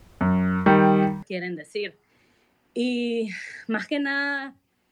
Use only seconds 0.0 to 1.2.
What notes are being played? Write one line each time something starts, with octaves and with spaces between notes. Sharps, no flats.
F#2
D#3 G3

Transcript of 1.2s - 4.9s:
quieren decir. Y más que nada,